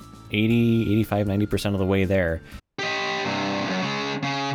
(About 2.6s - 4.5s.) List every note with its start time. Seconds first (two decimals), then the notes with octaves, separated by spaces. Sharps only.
2.79 G4 D#5
3.25 G2 C3
3.66 C2 F#2
3.82 C#3 G#3
4.24 C#3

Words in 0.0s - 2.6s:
80, 85, 90% of the way there